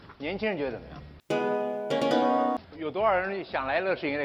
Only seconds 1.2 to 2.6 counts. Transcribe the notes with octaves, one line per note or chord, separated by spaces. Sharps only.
G#3 B3
A#3 C#4
A#3 C#4
B3 D#4